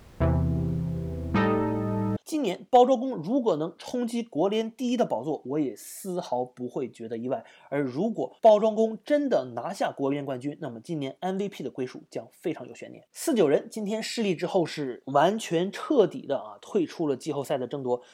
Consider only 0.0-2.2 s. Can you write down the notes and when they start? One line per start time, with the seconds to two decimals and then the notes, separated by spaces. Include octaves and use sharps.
0.20 E2 C3 E3
1.34 A2 G3 D#4 A4 D#5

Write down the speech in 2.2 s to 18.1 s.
今年包装工如果能冲击国联第一的宝座，我也。丝毫不会觉得意外。而如果包装工真的拿下国联冠军，那么今年 MVP 的归属将非常有悬念。四九人今天失利之后是完全彻底的啊，退出了季后赛的争夺。